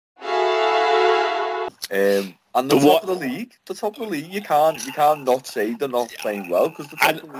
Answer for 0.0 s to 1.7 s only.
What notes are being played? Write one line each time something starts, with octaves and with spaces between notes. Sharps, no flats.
E4 F#4 G#4 A4 E5 F5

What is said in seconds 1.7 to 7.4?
Um, and the The top what- of the league, the top of the league, you can't you can't not say they're not playing well because the top And- of the